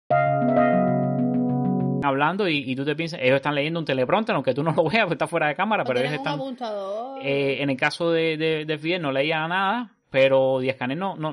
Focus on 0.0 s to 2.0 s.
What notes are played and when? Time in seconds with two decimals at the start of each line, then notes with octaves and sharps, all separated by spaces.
0.10 C#3 D#5 F5
0.26 C#3
0.42 B3
0.48 E5
0.56 B3 D#5 F5
0.73 F#3
0.88 C#3
1.03 C#3
1.19 B3
1.34 B3
1.49 C#3
1.65 F#3
1.80 C#3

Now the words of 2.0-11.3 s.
hablando y, y tú te piensas, ellos están leyendo un teleprompter, aunque tú no lo veas porque está fuera de cámara, O pero ellos están, eh, en el caso de, de, de Fidel no leía nada, pero Díaz Canel no, no,